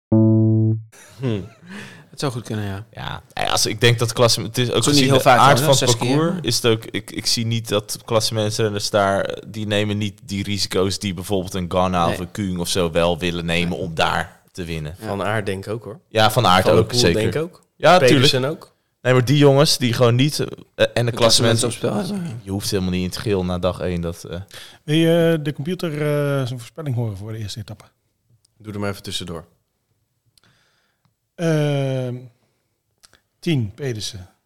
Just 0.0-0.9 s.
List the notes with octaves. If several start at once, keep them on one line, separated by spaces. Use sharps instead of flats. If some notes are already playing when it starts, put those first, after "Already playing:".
A2